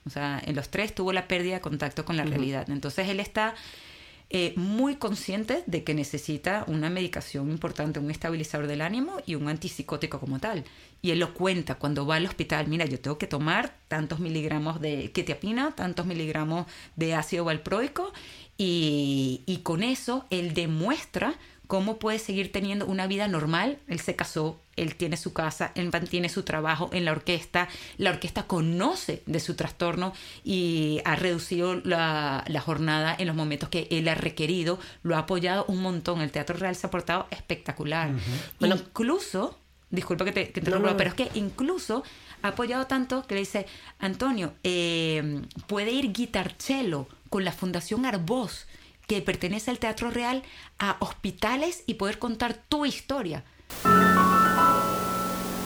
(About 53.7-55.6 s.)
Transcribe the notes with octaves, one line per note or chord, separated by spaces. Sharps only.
F#2 C#3 A3 E6 A6
F#6
E6 A6
C#6 F#6
E6
F#6
B5 E6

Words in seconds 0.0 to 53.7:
O sea, en los tres tuvo la pérdida de contacto con la realidad. Entonces él está eh, muy consciente de que necesita una medicación importante, un estabilizador del ánimo y un antipsicótico como tal. Y él lo cuenta cuando va al hospital, mira, yo tengo que tomar tantos miligramos de ketiapina, tantos miligramos de ácido valproico y, y con eso él demuestra cómo puede seguir teniendo una vida normal. Él se casó, él tiene su casa, él mantiene su trabajo en la orquesta, la orquesta conoce de su trastorno y ha reducido la, jornada en los momentos que él ha requerido, lo ha apoyado un montón, el Teatro Real se ha portado espectacular. bueno, incluso, disculpa que te, que pero es que incluso ha apoyado tanto que le dice, Antonio, eh, puede ir guitarchelo con la Fundación Arbós que pertenece al Teatro Real a hospitales y poder contar tu historia